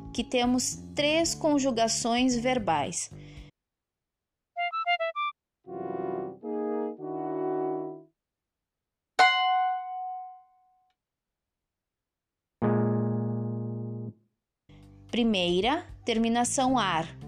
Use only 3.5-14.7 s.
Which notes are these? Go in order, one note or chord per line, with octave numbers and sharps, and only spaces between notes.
F5
E6
F5
E5
D6
F#2 C3 E3 G3 F4 F#4
A#3 D#4 G#4
D#3 D4 E4 F#4
F#5 C6
A#2 G#3